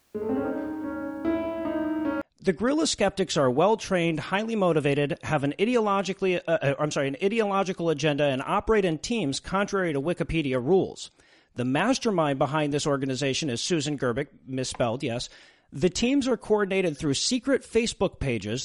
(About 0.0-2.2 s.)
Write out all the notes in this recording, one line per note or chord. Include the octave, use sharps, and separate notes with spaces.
G#3
A3
C4
C#4
D#4
C#4
E4
D#4
C#4